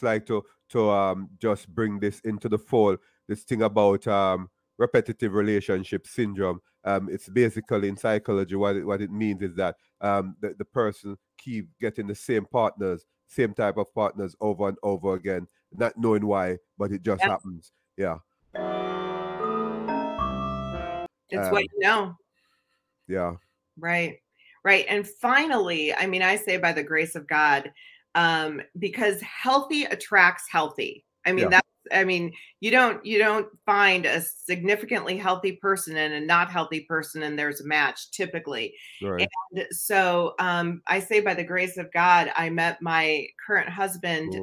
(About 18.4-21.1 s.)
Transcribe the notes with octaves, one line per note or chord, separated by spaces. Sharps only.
E2 F#3 D#5 D6
A3 A4 D#6
C#4 D#5 E5 A#5
C2 C#6 D6
E2 F3